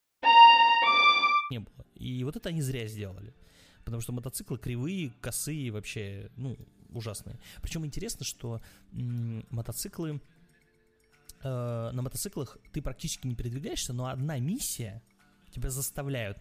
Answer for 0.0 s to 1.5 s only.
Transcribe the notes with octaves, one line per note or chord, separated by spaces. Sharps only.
A#5
D6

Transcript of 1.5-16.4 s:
не было. И вот это они зря сделали. Потому что мотоциклы кривые, косые, вообще, ну, ужасные. Причем интересно, что мотоциклы... э, на мотоциклах ты практически не передвигаешься, но одна миссия тебя заставляют